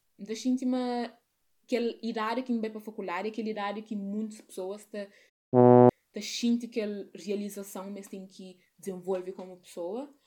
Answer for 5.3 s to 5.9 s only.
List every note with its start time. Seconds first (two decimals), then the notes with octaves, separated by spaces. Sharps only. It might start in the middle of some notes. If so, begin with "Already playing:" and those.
5.54 B2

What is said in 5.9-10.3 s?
te sentem aquela realização, mas tem que desenvolver como pessoa,